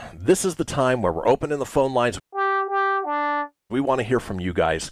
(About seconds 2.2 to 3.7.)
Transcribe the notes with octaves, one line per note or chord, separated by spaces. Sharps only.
G4
G4
D4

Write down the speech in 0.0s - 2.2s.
This is the time where we're opening the phone lines.